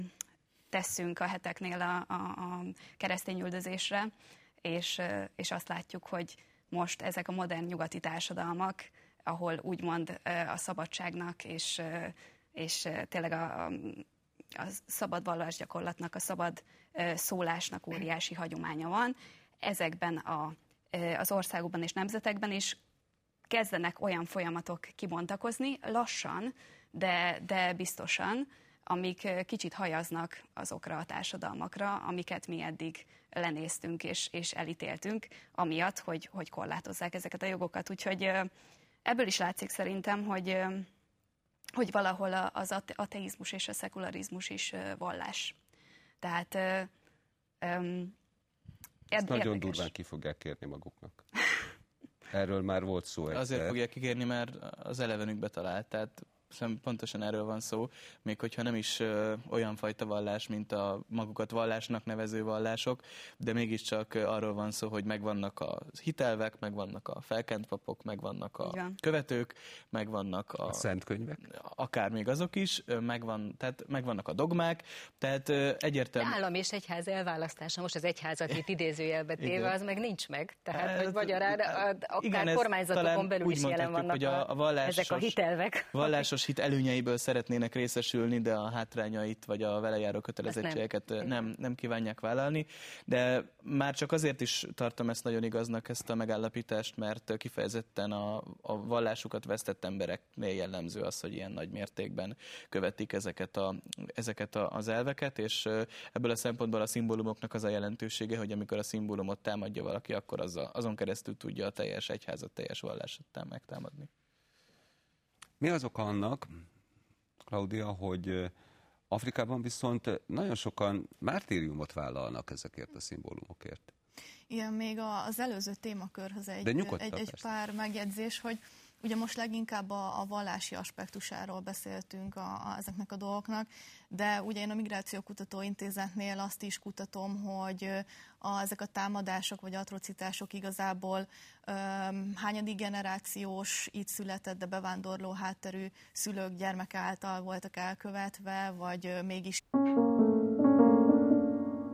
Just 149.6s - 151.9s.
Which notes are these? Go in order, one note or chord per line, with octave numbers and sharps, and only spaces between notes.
C#4
A#3
A3
D4
C#4
A#3
A3
D4
D4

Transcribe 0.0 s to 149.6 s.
teszünk a heteknél a, a, a keresztény üldözésre, és, és azt látjuk, hogy most ezek a modern nyugati társadalmak, ahol úgymond a szabadságnak és, és tényleg a, a a szabad vallásgyakorlatnak, a szabad szólásnak óriási hagyománya van. Ezekben a, az országokban és nemzetekben is kezdenek olyan folyamatok kibontakozni, lassan, de, de biztosan, amik kicsit hajaznak azokra a társadalmakra, amiket mi eddig lenéztünk és, és elítéltünk, amiatt, hogy, hogy korlátozzák ezeket a jogokat. Úgyhogy ebből is látszik szerintem, hogy hogy valahol az ateizmus és a szekularizmus is vallás. Tehát um, Ezt nagyon durván ki fogják kérni maguknak. Erről már volt szó egyszer. Azért fogják kikérni, mert az elevenükbe talált. Tehát pontosan erről van szó, még hogyha nem is ö, olyan fajta vallás, mint a magukat vallásnak nevező vallások, de mégiscsak arról van szó, hogy megvannak a hitelvek, megvannak a felkent papok, megvannak a követők, megvannak a, a szentkönyvek, akár még azok is, megvan, tehát megvannak a dogmák, tehát egyértelmű. Állam és egyház elválasztása, most az egyházat itt idézőjelbe téve, az meg nincs meg. Tehát, hát, hogy magyarán, akár igen, kormányzatokon belül is jelen vannak hogy a, a vallásos, ezek a hitelvek. Vallásos biztos hit előnyeiből szeretnének részesülni, de a hátrányait vagy a vele járó kötelezettségeket nem. nem, nem kívánják vállalni. De már csak azért is tartom ezt nagyon igaznak, ezt a megállapítást, mert kifejezetten a, a vallásukat vesztett embereknél jellemző az, hogy ilyen nagy mértékben követik ezeket, a, ezeket a, az elveket, és ebből a szempontból a szimbólumoknak az a jelentősége, hogy amikor a szimbólumot támadja valaki, akkor az a, azon keresztül tudja a teljes egyházat, teljes vallásot megtámadni. Mi az oka annak, Claudia, hogy Afrikában viszont nagyon sokan mártériumot vállalnak ezekért a szimbólumokért? Igen, még az előző témakörhöz egy, egy, egy pár megjegyzés, hogy Ugye most leginkább a, a vallási aspektusáról beszéltünk a, a, ezeknek a dolgoknak, de ugye én a Migrációkutató Intézetnél azt is kutatom, hogy a, ezek a támadások vagy atrocitások igazából um, hányadik generációs itt született, de bevándorló hátterű szülők gyermeke által voltak elkövetve, vagy mégis